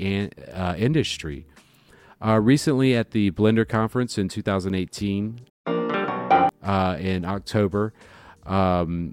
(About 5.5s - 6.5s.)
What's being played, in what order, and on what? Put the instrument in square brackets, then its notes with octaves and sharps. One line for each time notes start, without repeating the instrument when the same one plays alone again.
[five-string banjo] F3 A#3 D4
[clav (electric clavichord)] D3 G3
[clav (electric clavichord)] B1 [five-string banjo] F#4
[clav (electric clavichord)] F#2 D3 F3 [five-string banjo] G5 B5